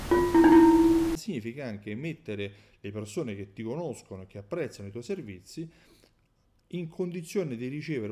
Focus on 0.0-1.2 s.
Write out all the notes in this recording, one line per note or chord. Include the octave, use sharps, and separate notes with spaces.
F4
E4
D#4
E4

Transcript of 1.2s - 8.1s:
significa anche mettere le persone che ti conoscono e che apprezzano i tuoi servizi in condizione di ricevere